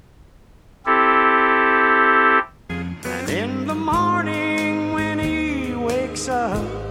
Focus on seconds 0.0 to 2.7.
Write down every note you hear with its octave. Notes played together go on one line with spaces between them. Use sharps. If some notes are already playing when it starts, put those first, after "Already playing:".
C4 E4 G4 A4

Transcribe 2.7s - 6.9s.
Wakes up,